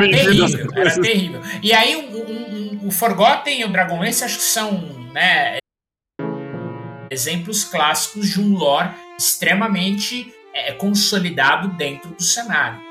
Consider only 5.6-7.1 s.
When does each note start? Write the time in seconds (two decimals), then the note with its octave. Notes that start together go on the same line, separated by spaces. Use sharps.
6.19 C#3 E3 A3
6.53 A#2 E3 F3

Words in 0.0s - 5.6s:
era as terrível, era terrível. E aí o, o, o- o Forgotten e o Dragonlance acho que são né,